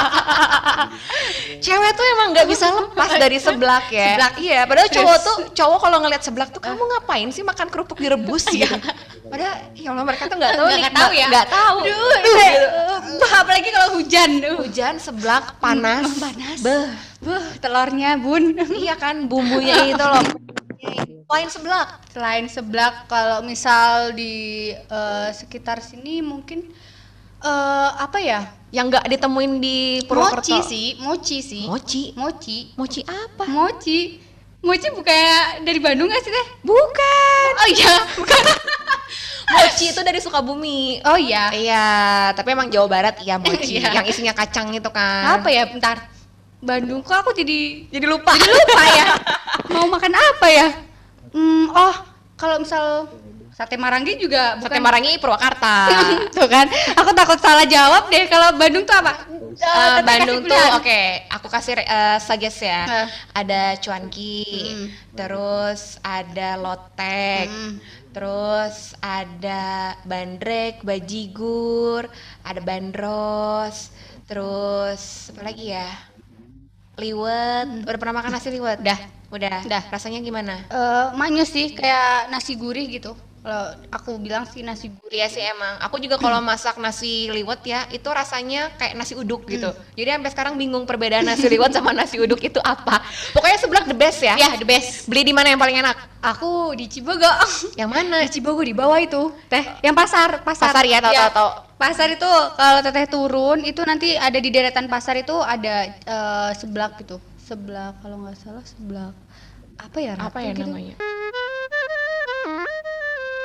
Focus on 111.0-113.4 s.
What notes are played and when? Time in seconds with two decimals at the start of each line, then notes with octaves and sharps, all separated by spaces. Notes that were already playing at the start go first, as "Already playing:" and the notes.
Already playing: G#4
111.32 B4
111.48 C5
111.71 D5
111.82 C5
111.88 D#5
111.95 D5
112.07 D#5
112.21 D5
112.27 B4
112.33 C5
112.45 D#4
112.58 F4
112.66 D5
112.70 D#5
112.84 D#5
113.01 D5
113.17 C5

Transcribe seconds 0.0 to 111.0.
Cewek tuh emang nggak bisa lepas dari seblak ya. Seblak. Iya, padahal cowok tuh cowok kalau ngeliat seblak tuh kamu ngapain sih makan kerupuk direbus gitu. Padahal ya Allah mereka tuh nggak tahu Nggak- tahu ya. Nggak tahu. Duh, itu, apalagi kalau hujan uh. Hujan seblak panas. panas. Beh. Buh, telurnya bun Iya kan bumbunya itu loh. Selain seblak. Selain seblak, kalau misal di eh, sekitar sini mungkin eh apa ya? Yang nggak ditemuin di Purwokerto. Mochi sih, mochi sih. Mochi. Mochi. Mochi apa? Mochi. Mochi bukannya dari Bandung gak sih teh? Bukan. Oh iya, bukan. Mochi itu dari Sukabumi. Oh iya. Iya, tapi emang Jawa Barat iya mochi. Iya. Yang isinya kacang itu kan. Apa ya? Bentar. Bandung kok aku jadi Jadi lupa. jadi lupa ya. Mau makan apa ya? Hmm, oh, kalau misal sate marangi juga Sate bukan Marangi Purwakarta. tuh kan. Aku takut salah jawab deh kalau Bandung tuh apa? Teteh Bandung tuh oke, aku kasih eh, suggest ya. Eh. Ada cuanki, Hmm. terus ada lotek, Hmm. terus ada bandrek, bajigur, ada bandros, terus apa lagi ya? Liwet. Udah pernah makan nasi liwet? Udah. Udah. Udah. Rasanya gimana? Eh, manyus sih kayak nasi gurih gitu. Kalau aku bilang sih nasi gurih. Iya sih emang. Aku juga kalau masak nasi liwet ya, itu rasanya kayak nasi uduk gitu. Jadi sampai sekarang bingung perbedaan nasi liwet sama nasi uduk itu apa. Pokoknya seblak the best ya. Ya, the best. Beli di mana yang paling enak? Aku di Cibogo. Yang mana? di Cibogo di bawah itu. Teh, yang pasar, pasar. Pasar ya, tahu, tahu, tahu. Pasar itu kalau teteh turun itu nanti ada di deretan pasar itu ada eh, seblak gitu. Seblak kalau nggak salah seblak apa ya Apa ya gitu. namanya?